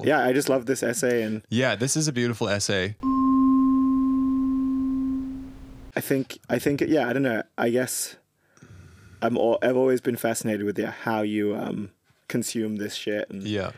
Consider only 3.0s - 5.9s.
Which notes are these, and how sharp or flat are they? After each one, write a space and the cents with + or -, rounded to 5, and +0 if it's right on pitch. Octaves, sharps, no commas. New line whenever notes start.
C4 +20